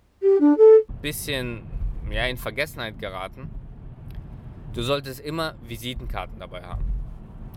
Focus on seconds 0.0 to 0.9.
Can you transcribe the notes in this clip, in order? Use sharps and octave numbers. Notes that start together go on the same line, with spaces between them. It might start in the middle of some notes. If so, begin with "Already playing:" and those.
G4
D4
A4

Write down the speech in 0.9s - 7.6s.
ein bisschen ja, in Vergessenheit geraten, du solltest immer Visitenkarten dabei haben.